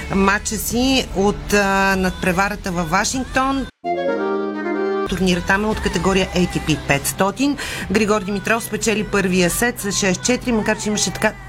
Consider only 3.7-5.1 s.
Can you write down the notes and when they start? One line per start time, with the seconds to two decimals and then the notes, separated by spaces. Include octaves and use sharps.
3.84 F2 F5
3.96 C#5
4.07 G#2 A#4
4.18 G4
4.53 D#4
4.64 F4
4.74 G#2 G4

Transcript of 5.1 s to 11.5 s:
Турнирът там е от категория ATP 500. Григор Димитров спечели първия сет с 6-4, макар че имаше така